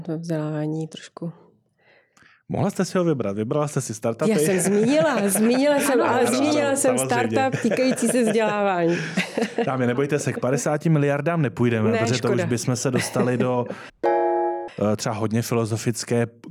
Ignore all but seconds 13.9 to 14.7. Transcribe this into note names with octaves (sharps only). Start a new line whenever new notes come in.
F4 A#4 C#5 E5 G#5